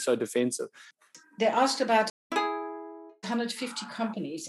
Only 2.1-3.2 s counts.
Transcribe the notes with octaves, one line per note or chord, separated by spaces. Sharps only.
E4 G#4